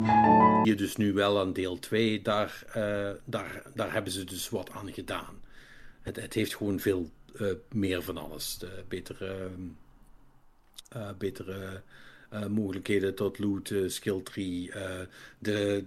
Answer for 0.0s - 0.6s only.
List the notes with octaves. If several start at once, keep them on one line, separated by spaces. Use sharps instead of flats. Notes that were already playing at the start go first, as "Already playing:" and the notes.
Already playing: A2
G#5
F#3 A3 D#4 A5
B5